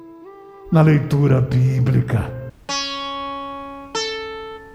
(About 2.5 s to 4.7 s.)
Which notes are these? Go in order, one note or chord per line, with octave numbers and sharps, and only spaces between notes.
C#4
A4